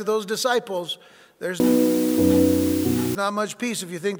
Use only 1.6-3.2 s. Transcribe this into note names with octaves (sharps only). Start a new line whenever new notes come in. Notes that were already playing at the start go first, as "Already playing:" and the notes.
Already playing: F#3 B3 D#4 B4
F#2 F#3 D#4 B4
B2 F#3 D#4 F#4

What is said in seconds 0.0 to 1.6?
those disciples, there's